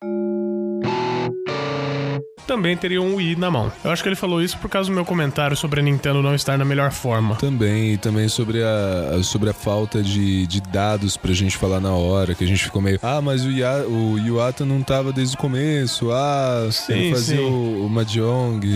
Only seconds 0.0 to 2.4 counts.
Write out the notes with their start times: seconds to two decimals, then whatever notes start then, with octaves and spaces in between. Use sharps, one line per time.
0.02 G#3 F4 D5
0.84 B2 E3 F#4 A5
1.48 C#3 A4 A#4 D5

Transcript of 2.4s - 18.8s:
também teria um Wii na mão. Eu acho que ele falou isso por causa do meu comentário sobre a Nintendo não estar na melhor forma. Também, e também sobre a, sobre a falta de, de dados pra gente falar na hora, que a gente ficou meio, ah, mas o, Ia, o Iwata não tava desde o começo, ah, Sim, fazia sim. o, o Mahjong,